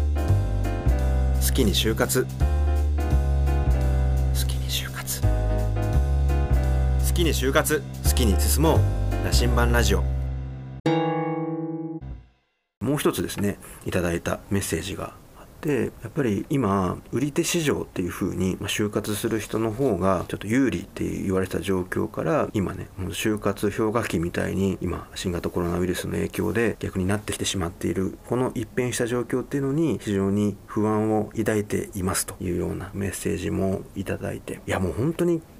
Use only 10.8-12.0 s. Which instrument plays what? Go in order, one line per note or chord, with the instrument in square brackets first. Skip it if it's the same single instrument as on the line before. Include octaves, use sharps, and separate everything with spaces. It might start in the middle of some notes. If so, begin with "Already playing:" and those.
[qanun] D#3 E3 C#5 A#5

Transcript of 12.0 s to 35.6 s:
もう一つですねいただいたメッセージがあってやっぱり今売り手市場っていう風に、まあ、就活する人の方がちょっと有利って言われた状況から今ねもう就活氷河期みたいに今新型コロナウイルスの影響で逆になってきてしまっているこの一変した状況っていうのに非常に不安を抱いていますというようなメッセージもいただいていやもう本当に